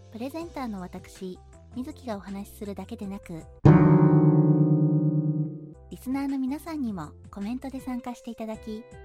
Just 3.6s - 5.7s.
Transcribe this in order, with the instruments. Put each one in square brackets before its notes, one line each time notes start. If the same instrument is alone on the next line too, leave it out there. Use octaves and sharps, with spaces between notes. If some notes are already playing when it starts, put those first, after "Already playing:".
[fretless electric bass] D3 D#3 F3 F#3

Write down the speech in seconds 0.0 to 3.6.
プレゼンターの私、みずきがお話しするだけでなく、